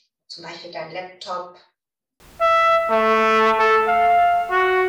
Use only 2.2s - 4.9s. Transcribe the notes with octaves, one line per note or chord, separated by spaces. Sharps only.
E5
A3
A4
F5
F#4